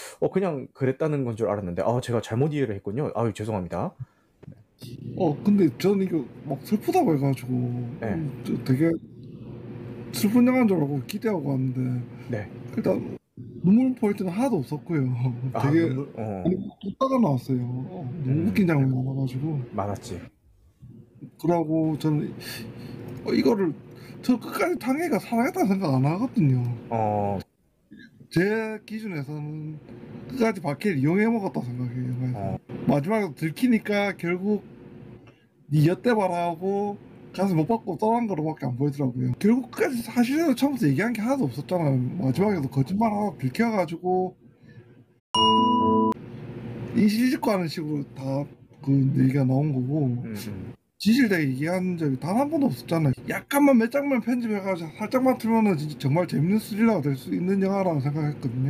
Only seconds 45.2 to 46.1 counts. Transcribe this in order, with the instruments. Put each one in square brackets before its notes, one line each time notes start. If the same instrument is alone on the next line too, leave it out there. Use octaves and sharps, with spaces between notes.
[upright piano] A2 [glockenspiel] B5
[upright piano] B3
A2